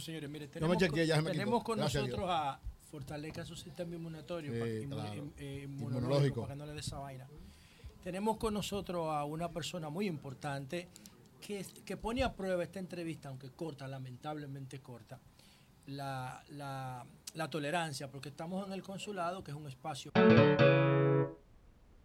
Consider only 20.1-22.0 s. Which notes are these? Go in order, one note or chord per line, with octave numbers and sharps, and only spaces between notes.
F#3 A3
E3
D3 F#3
C#3 E3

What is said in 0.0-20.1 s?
señores, mire, tenemos, con, con nosotros a Fortaleza su sistema inmunitario, eh, inmunológico, para que no le dé esa vaina. Tenemos con nosotros a una persona muy importante que, que pone a prueba esta entrevista, aunque corta, lamentablemente corta, la, la, la, tolerancia, porque estamos en el consulado, que es un espacio